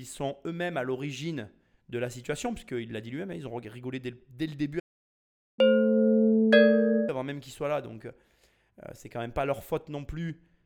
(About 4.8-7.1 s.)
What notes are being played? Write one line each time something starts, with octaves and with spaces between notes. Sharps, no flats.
A3 C5
A#4 D5 G#6